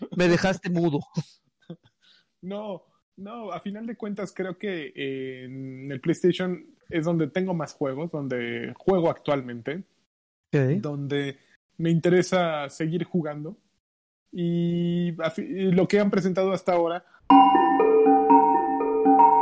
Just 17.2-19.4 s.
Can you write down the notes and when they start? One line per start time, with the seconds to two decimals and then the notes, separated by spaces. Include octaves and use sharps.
17.30 C#4 B5
17.55 E4
17.80 A4
18.06 C#4
18.30 C#4 A#5
18.54 E4
18.80 A4
19.05 C#4
19.19 A#5